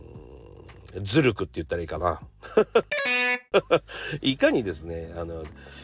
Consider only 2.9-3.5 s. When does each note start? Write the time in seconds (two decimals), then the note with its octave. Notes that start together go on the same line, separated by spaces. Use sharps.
2.92 D5
2.99 C#5
3.05 B3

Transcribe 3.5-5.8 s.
いかにですねあの